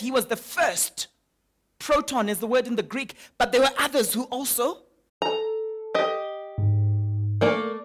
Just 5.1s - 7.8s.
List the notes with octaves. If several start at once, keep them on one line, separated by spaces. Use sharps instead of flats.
A4 A#5
G4 D#5
G#2
A3 A#3 D5